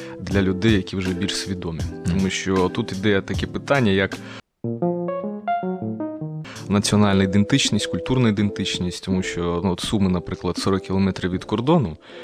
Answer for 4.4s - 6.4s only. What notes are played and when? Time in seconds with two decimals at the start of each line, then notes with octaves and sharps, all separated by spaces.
4.64 A#2
4.82 F3
5.08 C#5
5.24 G#3
5.48 F5
5.63 F#3
5.82 A2
6.00 D#4
6.21 D#3